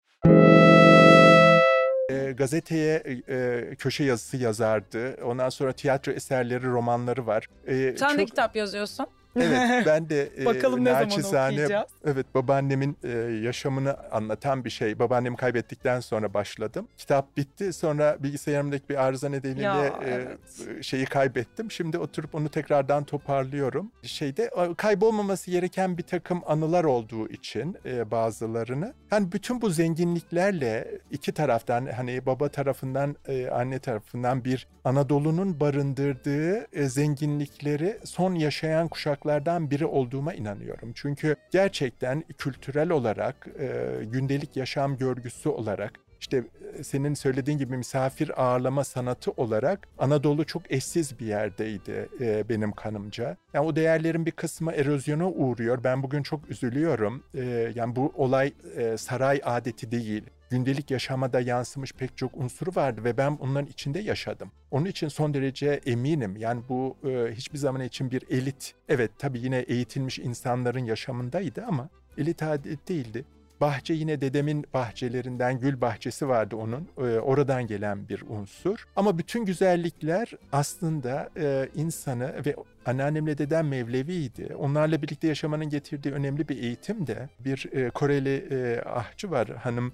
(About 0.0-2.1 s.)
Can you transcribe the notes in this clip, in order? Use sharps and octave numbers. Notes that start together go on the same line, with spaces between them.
F#1 E3 G#3 C5 E5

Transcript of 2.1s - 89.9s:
e, gazeteye e, köşe yazısı yazardı. Ondan sonra tiyatro eserleri, romanları var. E, Sen de çok- kitap yazıyorsun. Evet ben de e, Bakalım ne zaman okuyacağız? Evet babaannemin e, yaşamını anlatan bir şey. Babaannemi kaybettikten sonra başladım. Kitap bitti sonra bilgisayarımdaki bir arıza nedeniyle Ya, e, evet. şeyi kaybettim. Şimdi oturup onu tekrardan toparlıyorum. Şeyde kaybolmaması gereken bir takım anılar olduğu için e, bazılarını. Hani bütün bu zenginliklerle iki taraftan hani baba tarafından e, anne tarafından bir Anadolu'nun barındırdığı e, zenginlikleri son yaşayan kuşaklardan biri olduğuma inanıyorum. Çünkü gerçekten kültürel olarak, e, gündelik yaşam görgüsü olarak işte e, senin söylediğin gibi misafir ağırlama sanatı olarak Anadolu çok eşsiz bir yerdeydi e, benim kanımca. Yani o değerlerin bir kısmı erozyona uğruyor. Ben bugün çok üzülüyorum. E, yani bu olay e, saray adeti değil. Gündelik yaşamada yansımış pek çok unsuru vardı ve ben onların içinde yaşadım. Onun için son derece eminim. Yani bu e, hiçbir zaman için bir elit, evet tabii yine eğitilmiş insanların yaşamındaydı ama elit adet değildi Bahçe yine dedemin bahçelerinden gül bahçesi vardı onun. E, oradan gelen bir unsur. Ama bütün güzellikler aslında e, insanı ve Anneannemle dedem Mevleviydi. Onlarla birlikte yaşamanın getirdiği önemli bir eğitim de bir e, Koreli e, ahçı var hanım.